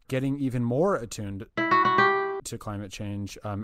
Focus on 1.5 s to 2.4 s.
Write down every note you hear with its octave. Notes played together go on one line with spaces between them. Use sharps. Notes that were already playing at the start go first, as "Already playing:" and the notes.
E4
F#4
F#4
G4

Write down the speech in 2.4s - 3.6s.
to climate change um,